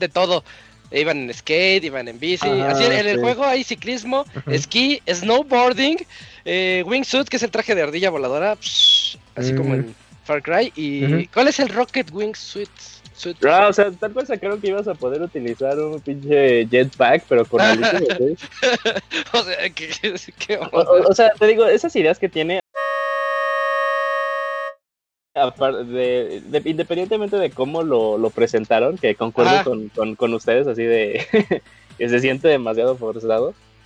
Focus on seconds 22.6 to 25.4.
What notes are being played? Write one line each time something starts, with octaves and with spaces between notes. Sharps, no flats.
C#5 D#5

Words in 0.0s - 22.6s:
de todo. Iban en skate, iban en bici. Así en, en el juego hay ciclismo, esquí, snowboarding, eh, wingsuit, que es el traje de ardilla voladora, psh, así como en Far Cry. ¿Y cuál es el Rocket Wingsuit? Suit? Ah, o sea, tal vez sacaron que ibas a poder utilizar un pinche jetpack, pero con alitas, ¿sí? o sea, que, que- O, o- o sea, te digo, esas ideas que tiene,